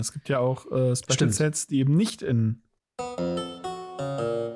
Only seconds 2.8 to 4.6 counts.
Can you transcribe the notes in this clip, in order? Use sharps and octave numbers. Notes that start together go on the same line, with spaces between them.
B3
F2
A4
F#4
C#3
A#2